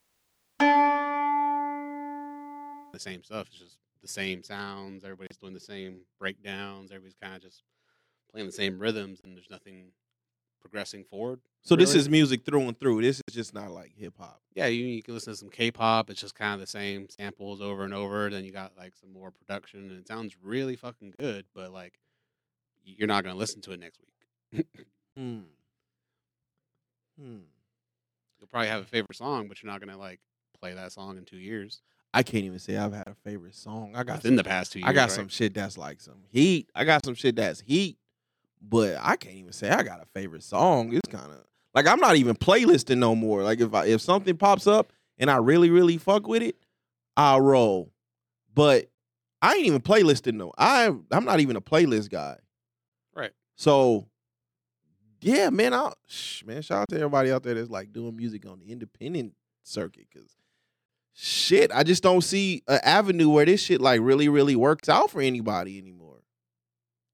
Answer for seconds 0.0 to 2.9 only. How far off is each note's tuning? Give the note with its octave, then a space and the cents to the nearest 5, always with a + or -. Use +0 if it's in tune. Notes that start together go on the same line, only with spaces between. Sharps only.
D4 -25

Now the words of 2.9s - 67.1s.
the same stuff. It's just the same sounds. Everybody's doing the same breakdowns. Everybody's kind of just playing the same rhythms, and there's nothing progressing forward. so this is music through and through this is just not like hip hop Yeah, you, you can listen to some K-pop. It's just kind of the same samples over and over. Then you got like some more production, and it sounds really fucking good. But like, you're not gonna listen to it next week. Hmm. Hmm. You'll probably have a favorite song, but you're not gonna like play that song in two years. I can't even say I've had a favorite song. I got Within some, the past two years. I got right? some shit that's like some heat. I got some shit that's heat, but I can't even say I got a favorite song. It's kind of like I'm not even playlisting no more. Like if I if something pops up and I really really fuck with it, I'll roll. But I ain't even playlisting no. I I'm not even a playlist guy. Right. So yeah, man, I shh, man, shout out to everybody out there that's like doing music on the independent circuit because shit, I just don't see an avenue where this shit like really, really works out for anybody anymore.